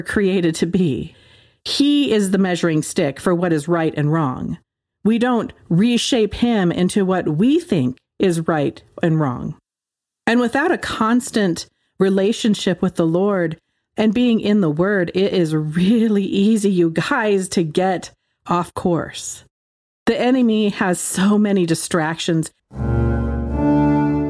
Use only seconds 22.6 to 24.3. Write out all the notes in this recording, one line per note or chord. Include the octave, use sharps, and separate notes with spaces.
C#2 A#2
D2 D4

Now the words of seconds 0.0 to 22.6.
created to be. He is the measuring stick for what is right and wrong. We don't reshape him into what we think is right and wrong. And without a constant relationship with the Lord and being in the Word, it is really easy, you guys, to get off course. The enemy has so many distractions.